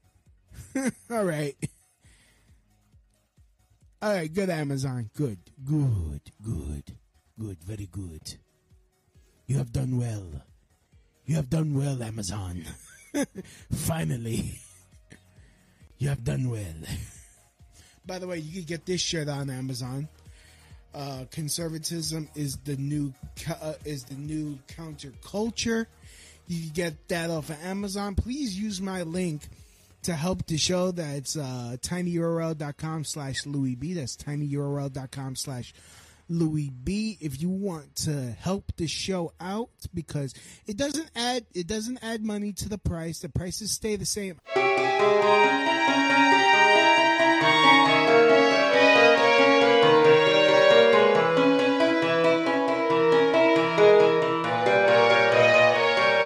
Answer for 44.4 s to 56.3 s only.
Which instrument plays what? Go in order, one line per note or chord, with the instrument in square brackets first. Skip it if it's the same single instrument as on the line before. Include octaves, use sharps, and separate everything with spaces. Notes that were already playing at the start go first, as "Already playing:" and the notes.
[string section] C#5 E5
[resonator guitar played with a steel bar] G4
[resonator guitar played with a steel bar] G4 [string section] E5 G#5
[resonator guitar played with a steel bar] G#3
[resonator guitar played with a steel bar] G#3 [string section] G5 A#5
[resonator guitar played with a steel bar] C#4
[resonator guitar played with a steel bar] E4 [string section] G5 A#5
[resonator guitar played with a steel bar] C#4
C#4
G4
G#3
E4
E4
E4
[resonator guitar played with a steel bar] D#3 [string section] A#5 C#6
[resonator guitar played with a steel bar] C#4
[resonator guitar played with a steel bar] D#3 [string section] C#5 E5
[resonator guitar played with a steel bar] A#3
[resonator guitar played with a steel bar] C#4 [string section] C#5 E5
[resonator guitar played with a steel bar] G3
[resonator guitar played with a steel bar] C#4 [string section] B4 D#5
[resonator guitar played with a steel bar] A#3
[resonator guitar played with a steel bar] A#3 [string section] A#4 C#5
[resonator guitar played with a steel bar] C#4
[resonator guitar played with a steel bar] A#3 [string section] B4
[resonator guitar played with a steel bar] D#3
[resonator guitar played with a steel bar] D#3 [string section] A#4 C#5
[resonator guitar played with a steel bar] G3
G3
A#3
[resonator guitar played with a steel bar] G#3 [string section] B4
[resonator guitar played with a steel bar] E3
C#4
C#4
E4
E3
E4
C#4
[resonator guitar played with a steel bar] E4 [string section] A#4
[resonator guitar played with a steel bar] E3
C#4
E4
E3
G#3
E3
E3
[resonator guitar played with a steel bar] A#2 [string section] B4
[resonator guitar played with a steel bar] G3
[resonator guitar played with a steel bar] A#2 [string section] A#4 C#5
[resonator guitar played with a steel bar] G3
[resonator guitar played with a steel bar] A#2 [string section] B4 D#5
[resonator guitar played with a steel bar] A#2
[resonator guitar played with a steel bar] A#2 [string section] A#4 C#5
[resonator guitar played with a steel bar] G3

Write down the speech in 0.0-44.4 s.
All right. All right, good, Amazon. Good. Good. Good. Good. Very good. You have done well. You have done well, Amazon. Finally. You have done well. By the way, you can get this shirt on Amazon. Uh, conservatism is the new uh, is the new counterculture. You can get that off of Amazon. Please use my link to help the show. That's uh, tinyurl.com slash Louie B. That's tinyurl.com slash Louie B. If you want to help the show out, because it doesn't add it doesn't add money to the price. The prices stay the same.